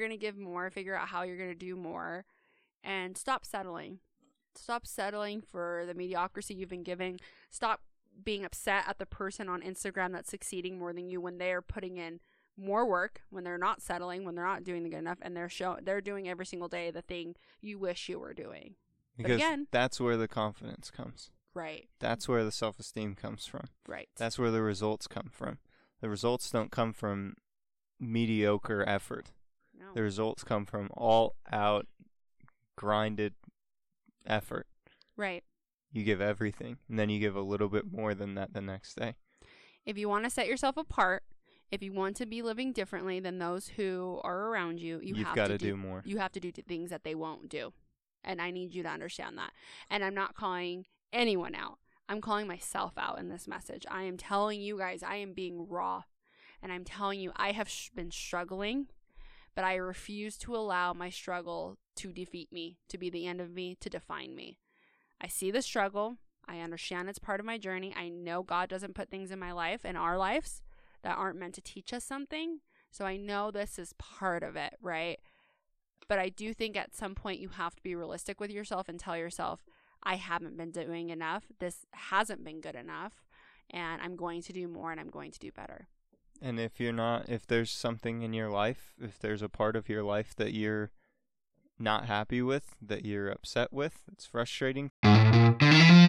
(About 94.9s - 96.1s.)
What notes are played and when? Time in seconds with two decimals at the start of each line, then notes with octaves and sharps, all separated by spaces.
95.04 G#2
95.15 A2
95.33 A#2
95.61 D3
95.71 D#3
95.80 E3
95.89 F3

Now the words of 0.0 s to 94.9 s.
going to give more, figure out how you're going to do more, and stop settling. Stop settling for the mediocrity you've been giving. Stop being upset at the person on Instagram that's succeeding more than you when they're putting in more work, when they're not settling, when they're not doing the good enough, and they're show they're doing every single day the thing you wish you were doing. Because again- that's where the confidence comes. Right. That's where the self esteem comes from. Right. That's where the results come from. The results don't come from mediocre effort. no. The results come from all out grinded effort. right. You give everything, and then you give a little bit more than that the next day. If you want to set yourself apart, if you want to be living differently than those who are around you, you have got to to do do more. you have to do things that they won't do. And I need you to understand that. And I'm not calling anyone out. I'm calling myself out in this message. I am telling you guys, I am being raw. And I'm telling you, I have sh- been struggling, but I refuse to allow my struggle to defeat me, to be the end of me, to define me. I see the struggle. I understand it's part of my journey. I know God doesn't put things in my life, in our lives, that aren't meant to teach us something. So I know this is part of it, right? But I do think at some point you have to be realistic with yourself and tell yourself, I haven't been doing enough. This hasn't been good enough. And I'm going to do more and I'm going to do better. And if you're not, if there's something in your life, if there's a part of your life that you're not happy with, that you're upset with, it's frustrating